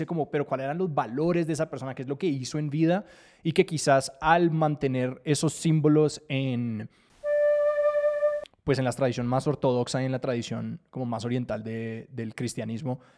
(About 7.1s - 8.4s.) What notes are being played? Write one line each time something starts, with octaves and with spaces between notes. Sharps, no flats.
D5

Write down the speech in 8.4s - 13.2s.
pues en la tradición más ortodoxa y en la tradición como más oriental de, del cristianismo,